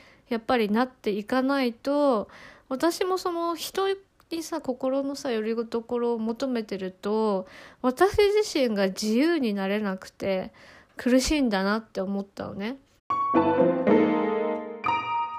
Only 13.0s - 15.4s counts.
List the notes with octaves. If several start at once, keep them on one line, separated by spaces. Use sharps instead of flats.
C#6
G1 E4 B4 A5
F3 C4
G#3 A#3 D#4 A4
A#5 D#6 D7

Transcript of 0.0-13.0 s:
やっぱりなっていかないと私もその人にさ心のさより所を求めてると私自身が自由になれなくて苦しいんだなって思ったのね。